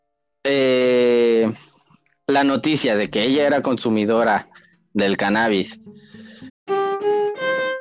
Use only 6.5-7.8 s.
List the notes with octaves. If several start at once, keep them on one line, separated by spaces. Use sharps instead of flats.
G4
G#4
C5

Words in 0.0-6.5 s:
eh, la noticia de que ella era consumidora del cannabis